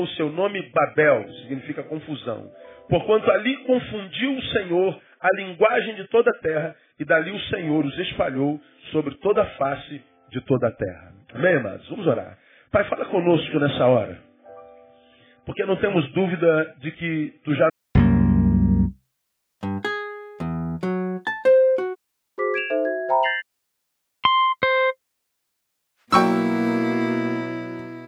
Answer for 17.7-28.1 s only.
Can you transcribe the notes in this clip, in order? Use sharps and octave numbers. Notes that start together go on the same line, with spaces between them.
C2 F#2 A#3
G2
G#4
E2
F#3
A5
C5
F#4
F#4 G#4 C5 D6 B6
G#6 D7 E7 F7
D#4 A4 C5 E5
F#4 E5 G#6
C5 E5 G5 A#5 B5
G6 A6 A#6 C7 F7 F#7
C6
C5
B2 F#3 A#3 E4 G5 C#6 E6